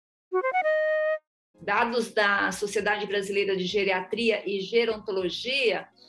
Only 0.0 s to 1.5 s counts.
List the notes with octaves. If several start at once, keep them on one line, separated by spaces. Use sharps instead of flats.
F#4
C5
F#5
D#5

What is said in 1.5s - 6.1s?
Dados da Sociedade Brasileira de Geriatria e Gerontologia